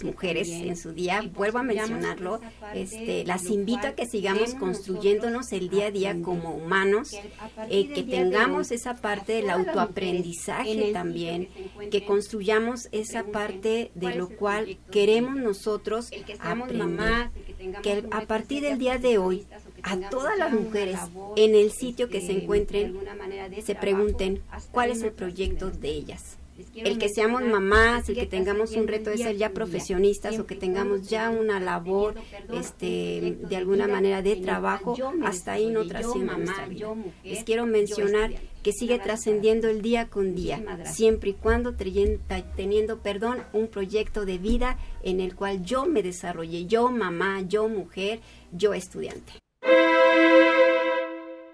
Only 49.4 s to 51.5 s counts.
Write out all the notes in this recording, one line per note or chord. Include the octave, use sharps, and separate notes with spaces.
E4 C5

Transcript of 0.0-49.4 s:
mujeres en su día. Vuelvo a mencionarlo. Este, las invito a que sigamos construyéndonos el día a día como humanos, eh, que tengamos esa parte del autoaprendizaje también, que construyamos esa parte de lo cual queremos nosotros aprender, que a partir del día de hoy a todas las mujeres en el sitio que se encuentren se pregunten cuál es el proyecto de ellas el que seamos mamás, el que tengamos un reto de ser ya profesionistas o que tengamos ya una labor este de alguna manera de trabajo, hasta ahí no trasciende nuestra vida. Les quiero mencionar que sigue trascendiendo el día con día, siempre y cuando teniendo, perdón, un proyecto de vida en el cual yo me desarrolle, yo mamá, yo mujer, yo estudiante.